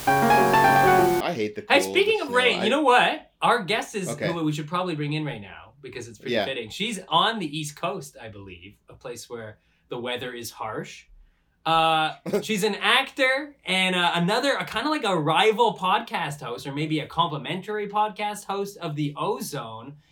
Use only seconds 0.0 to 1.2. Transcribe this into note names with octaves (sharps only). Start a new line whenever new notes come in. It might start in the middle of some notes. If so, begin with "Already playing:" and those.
C#3 G5
A#3
G#5
F#3
C#3 A5
G5
C#3
G5
F#3 F#5
F3